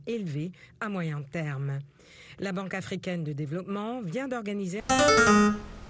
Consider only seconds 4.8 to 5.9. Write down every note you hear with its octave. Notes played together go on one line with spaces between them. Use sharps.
C4
D4
A4
A#3
G#3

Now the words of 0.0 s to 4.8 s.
élevée à moyen terme. La Banque africaine de développement vient d'organiser